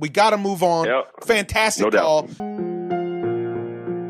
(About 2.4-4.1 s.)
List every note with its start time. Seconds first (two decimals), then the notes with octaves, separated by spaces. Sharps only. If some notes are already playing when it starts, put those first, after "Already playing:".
Already playing: G#3 F#5
2.58 F3
2.90 F3 F5
3.23 A#2
3.55 A#2
3.87 F3